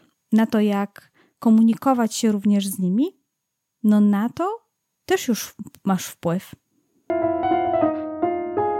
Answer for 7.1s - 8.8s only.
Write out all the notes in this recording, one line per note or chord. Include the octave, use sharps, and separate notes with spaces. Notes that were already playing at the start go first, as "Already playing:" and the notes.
Already playing: E4 F4 E5 F5
E4 E5
F#5
F4 F5
F5
E5
D#4 D#5
F4 F5
G#4 G#5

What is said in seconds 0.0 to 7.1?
na to, jak komunikować się również z nimi, no na to też już masz wpływ.